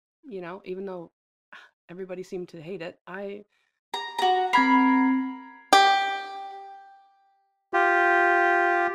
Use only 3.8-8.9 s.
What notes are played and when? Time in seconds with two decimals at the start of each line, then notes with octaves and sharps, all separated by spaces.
3.94 A#5
4.19 F#4 A#5
4.53 C4 A#4 A#5 B5 G#6 C7
5.73 G4
7.73 F4 G4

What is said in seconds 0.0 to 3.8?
You know, even though everybody seemed to hate it, I